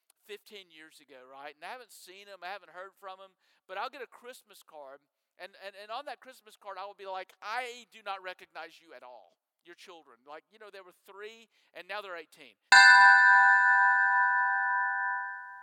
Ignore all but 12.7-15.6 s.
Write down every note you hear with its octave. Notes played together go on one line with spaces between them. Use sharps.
G5 B5 F#6 G6 A6